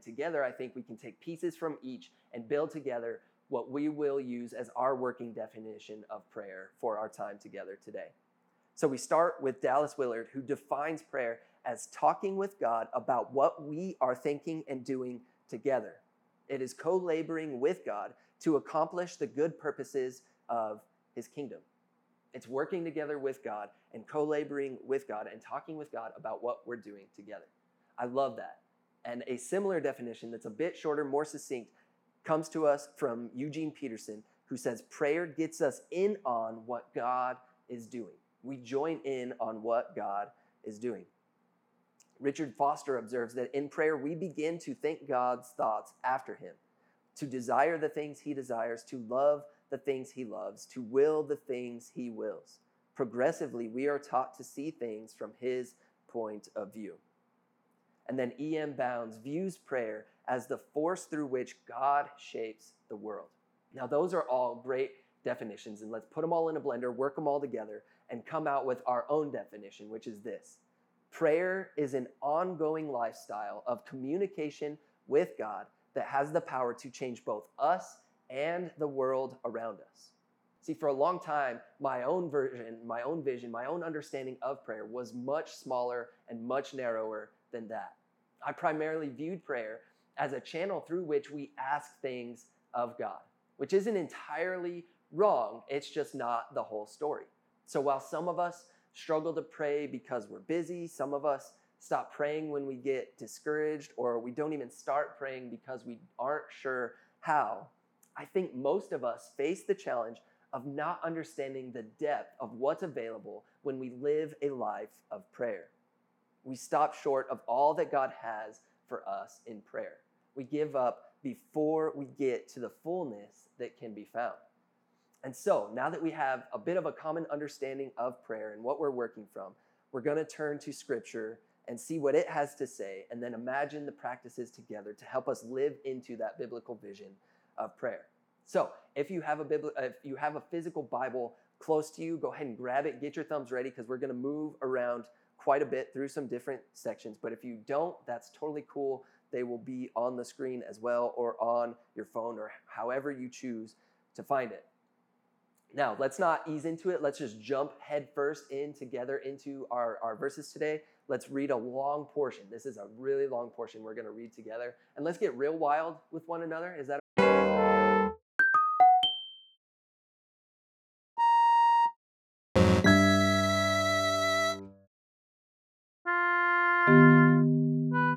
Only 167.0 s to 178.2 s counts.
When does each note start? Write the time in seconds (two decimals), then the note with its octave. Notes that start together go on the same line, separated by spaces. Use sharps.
167.18 D#2 G3 C#4 B4 C5
167.56 A4
168.39 G6
168.54 D#6
168.80 F#5
169.03 G7
171.18 A#5
172.56 F2 G#2 F#3 C5
172.84 G2 E5 G#6 B6
176.07 F4
176.87 D#3 B3 G4
177.93 B4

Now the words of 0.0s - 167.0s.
together, I think we can take pieces from each and build together what we will use as our working definition of prayer for our time together today. So we start with Dallas Willard, who defines prayer as talking with God about what we are thinking and doing together. It is co laboring with God to accomplish the good purposes of his kingdom. It's working together with God and co laboring with God and talking with God about what we're doing together. I love that. And a similar definition that's a bit shorter, more succinct, comes to us from Eugene Peterson, who says prayer gets us in on what God is doing. We join in on what God is doing. Richard Foster observes that in prayer, we begin to think God's thoughts after Him to desire the things he desires, to love the things he loves, to will the things he wills. Progressively, we are taught to see things from his point of view. And then E.M. Bounds views prayer as the force through which God shapes the world. Now, those are all great definitions, and let's put them all in a blender, work them all together, and come out with our own definition, which is this Prayer is an ongoing lifestyle of communication with God that has the power to change both us and the world around us. See, for a long time, my own version, my own vision, my own understanding of prayer was much smaller and much narrower than that. I primarily viewed prayer as a channel through which we ask things of God, which isn't entirely wrong. It's just not the whole story. So while some of us struggle to pray because we're busy, some of us stop praying when we get discouraged, or we don't even start praying because we aren't sure how. I think most of us face the challenge of not understanding the depth of what's available when we live a life of prayer. We stop short of all that God has for us in prayer. We give up before we get to the fullness that can be found. And so, now that we have a bit of a common understanding of prayer and what we're working from, we're going to turn to scripture and see what it has to say, and then imagine the practices together to help us live into that biblical vision of prayer. So, if you have a Bibli- uh, if you have a physical Bible close to you, go ahead and grab it. Get your thumbs ready because we're going to move around quite a bit through some different sections. But if you don't, that's totally cool. They will be on the screen as well, or on your phone, or however you choose to find it. Now, let's not ease into it. Let's just jump headfirst in together into our, our verses today. Let's read a long portion. This is a really long portion we're going to read together. And let's get real wild with one another. Is that